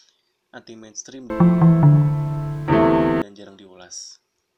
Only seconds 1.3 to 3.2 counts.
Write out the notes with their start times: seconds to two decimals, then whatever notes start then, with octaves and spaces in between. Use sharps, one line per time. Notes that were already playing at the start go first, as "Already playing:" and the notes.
Already playing: A3 E4 A4 C5
1.40 F3
1.61 E3
1.83 D3
2.68 E2 C3 E3 A3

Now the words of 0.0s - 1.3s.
anti mainstream